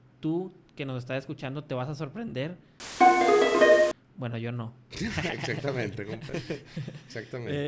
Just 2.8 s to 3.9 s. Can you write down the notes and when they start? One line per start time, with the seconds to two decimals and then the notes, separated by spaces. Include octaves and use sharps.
3.00 F4 F#5
3.21 F5
3.28 G#4
3.41 E5
3.54 F4
3.61 D#5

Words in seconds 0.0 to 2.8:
tú que nos estás escuchando te vas a sorprender.